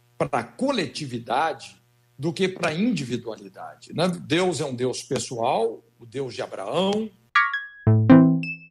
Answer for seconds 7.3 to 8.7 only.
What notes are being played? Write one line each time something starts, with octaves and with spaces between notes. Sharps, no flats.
C#6 D6 F6 G#6 A#6 B6
G#6
A2
E3 C4
E7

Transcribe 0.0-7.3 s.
para a coletividade do que para a individualidade. Né? Deus é um Deus pessoal, o Deus de Abraão,